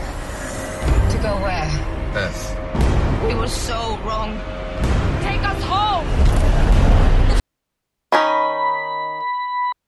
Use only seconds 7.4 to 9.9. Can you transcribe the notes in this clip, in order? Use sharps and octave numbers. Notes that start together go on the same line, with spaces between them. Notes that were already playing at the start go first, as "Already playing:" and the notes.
D#3 C#4 D#4 B5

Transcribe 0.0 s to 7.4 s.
To go where? Earth. It was so wrong. Take us home! If